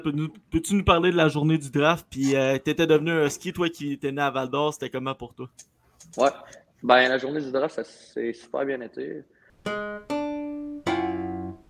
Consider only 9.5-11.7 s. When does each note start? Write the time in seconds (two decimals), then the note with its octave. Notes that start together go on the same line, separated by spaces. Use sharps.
9.66 G#3
10.10 D4
10.87 F#2 E4 F4 F#5 G5 B5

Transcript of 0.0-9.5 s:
Peux nous- Peux-tu nous parler de la journée du draft? Puis euh, t'étais devenu un ski, toi qui étais né à Val d'Or, c'était comment pour toi? Ouais. Ben, la journée du draft, ça s'est super bien été.